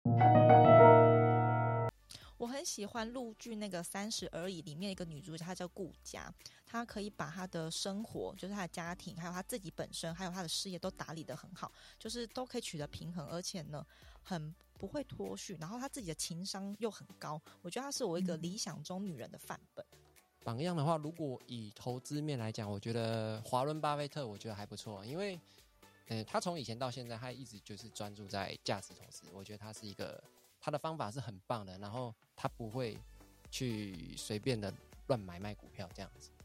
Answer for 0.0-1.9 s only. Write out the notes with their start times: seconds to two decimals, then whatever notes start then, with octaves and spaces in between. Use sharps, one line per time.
0.05 A#2
0.20 A#3 D#4 F#5
0.35 A#2 D#5
0.49 A#3 D#4 F#5
0.64 A#2 E5
0.79 A#3 D#4 A#4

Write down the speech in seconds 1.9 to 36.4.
我很喜欢陆剧那个《三十而已》里面一个女主角，她叫顾佳，她可以把她的生活，就是她的家庭，还有她自己本身，还有她的事业都打理得很好，就是都可以取得平衡，而且呢，很不会脱序，然后她自己的情商又很高，我觉得她是我一个理想中女人的范本。榜样的话，如果以投资面来讲，我觉得华伦巴菲特，我觉得还不错，因为，嗯，他从以前到现在，他一直就是专注在价值投资，我觉得他是一个。他的方法是很棒的，然后他不会去随便的乱买卖股票这样子。